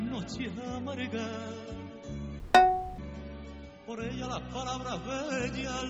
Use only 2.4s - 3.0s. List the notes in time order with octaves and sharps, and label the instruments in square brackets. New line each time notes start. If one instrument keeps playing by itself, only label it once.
[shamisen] F#4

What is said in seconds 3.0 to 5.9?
Por ella las palabras bellas,